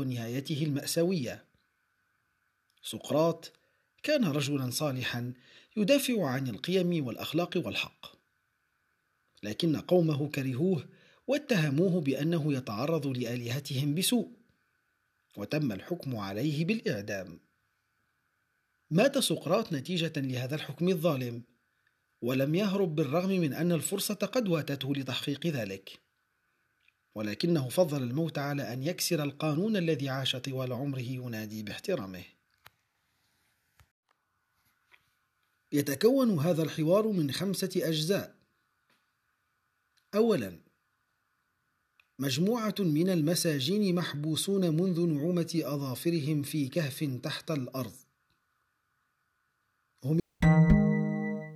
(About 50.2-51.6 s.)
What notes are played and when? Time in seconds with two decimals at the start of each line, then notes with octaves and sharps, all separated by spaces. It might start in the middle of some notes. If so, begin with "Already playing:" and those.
50.42 D#3 E3 B6
50.70 G#3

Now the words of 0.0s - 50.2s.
ونهايته المأساوية. سقراط كان رجلا صالحا يدافع عن القيم والأخلاق والحق. لكن قومه كرهوه واتهموه بأنه يتعرض لآلهتهم بسوء، وتم الحكم عليه بالإعدام. مات سقراط نتيجة لهذا الحكم الظالم، ولم يهرب بالرغم من أن الفرصة قد واتته لتحقيق ذلك. ولكنه فضل الموت على أن يكسر القانون الذي عاش طوال عمره ينادي باحترامه. يتكون هذا الحوار من خمسة أجزاء. أولاً: مجموعة من المساجين محبوسون منذ نعومة أظافرهم في كهف تحت الأرض. هم